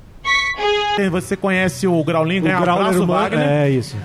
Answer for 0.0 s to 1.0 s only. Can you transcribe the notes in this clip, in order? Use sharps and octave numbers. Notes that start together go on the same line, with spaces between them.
C#6 B6
G#4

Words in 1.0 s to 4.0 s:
Aí você conhece o Graulinho, O ganha abraço, Growler humano, Wagner. é isso.